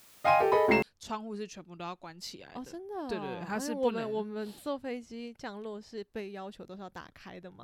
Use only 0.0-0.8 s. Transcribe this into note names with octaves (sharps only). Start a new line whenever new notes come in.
D#5 F5 G5 G#5 C6 D#7
G4 A4
G#4 A4 D#5 B5
C#2 A3 G4 A#5 C7 E7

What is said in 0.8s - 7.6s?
窗户是全部都要关起来的。哦，真的、哦，对对对它哎是不能我们我们坐飞机降落是被要求都是要打开的嘛？